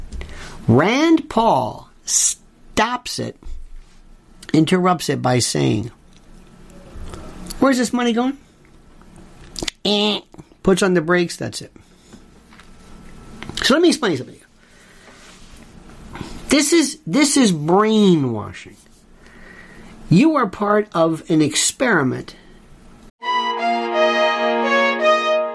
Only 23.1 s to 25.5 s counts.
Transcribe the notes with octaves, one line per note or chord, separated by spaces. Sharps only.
A#3 F4 G#4 B5
F5
D#5
C#5
D#5